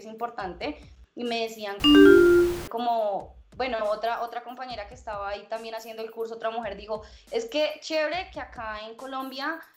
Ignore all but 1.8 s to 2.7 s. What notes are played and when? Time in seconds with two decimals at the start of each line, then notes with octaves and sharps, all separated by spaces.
1.84 D4
1.95 G4
2.05 F4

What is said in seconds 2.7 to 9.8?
como, bueno, otra, otra compañera que estaba ahí también haciendo el curso, otra mujer dijo, es que chévere que acá en Colombia